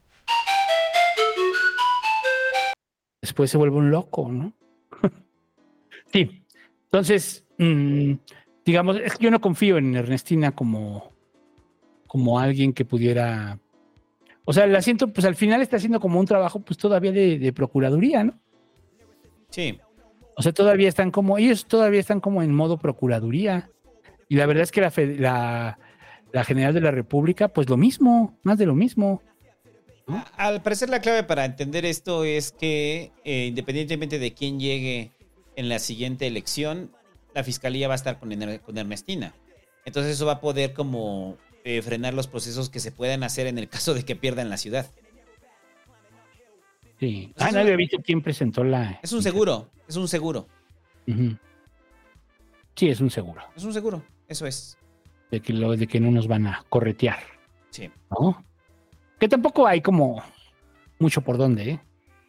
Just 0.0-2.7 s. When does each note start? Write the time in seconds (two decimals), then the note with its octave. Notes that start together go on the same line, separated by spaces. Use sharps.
0.28 A#5
0.46 G5
0.68 E5
0.93 F5
1.17 A4
1.36 F#4
1.53 F#6
1.78 B5
2.03 A5
2.23 C5
2.53 G5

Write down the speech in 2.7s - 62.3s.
después se vuelve un loco, ¿no? sí. Entonces, mm, digamos, es que yo no confío en Ernestina como, como alguien que pudiera. O sea, la siento, pues al final está haciendo como un trabajo, pues todavía de, de procuraduría, ¿no? Sí. O sea, todavía están como, ellos todavía están como en modo procuraduría. Y la verdad es que la, la, la General de la República, pues lo mismo, más de lo mismo. Al parecer la clave para entender esto es que eh, independientemente de quién llegue en la siguiente elección, la fiscalía va a estar con, con Ernestina. Entonces eso va a poder como eh, frenar los procesos que se puedan hacer en el caso de que pierdan la ciudad. Sí. Ah, no había visto quién presentó la. Es un seguro, es un seguro. Sí, es un seguro. es un seguro, eso es. De que, lo, de que no nos van a corretear, Sí. ¿no? Que tampoco hay como mucho por dónde, ¿eh?